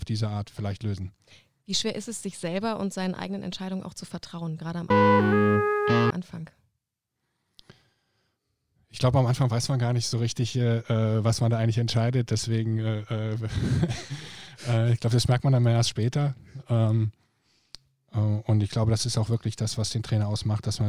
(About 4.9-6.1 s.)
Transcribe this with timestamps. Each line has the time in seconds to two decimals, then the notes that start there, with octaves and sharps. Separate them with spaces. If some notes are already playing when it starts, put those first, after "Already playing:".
Already playing: G#2 G#3 B4
5.20 F#4
5.32 G#4
5.89 A#2 A#3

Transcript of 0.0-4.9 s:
diese Art vielleicht lösen. Wie schwer ist es, sich selber und seinen eigenen Entscheidungen auch zu vertrauen, gerade am